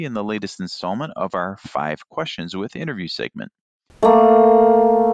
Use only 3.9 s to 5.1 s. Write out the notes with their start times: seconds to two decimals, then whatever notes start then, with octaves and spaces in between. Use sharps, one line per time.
4.03 A3 A#3